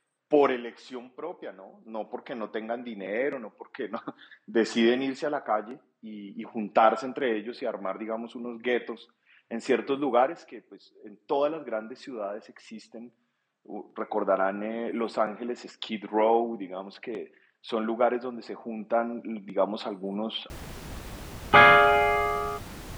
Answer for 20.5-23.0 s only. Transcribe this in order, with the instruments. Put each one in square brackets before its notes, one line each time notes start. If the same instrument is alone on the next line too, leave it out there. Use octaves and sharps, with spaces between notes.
[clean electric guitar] G#4 D5 F5 F#5 G#5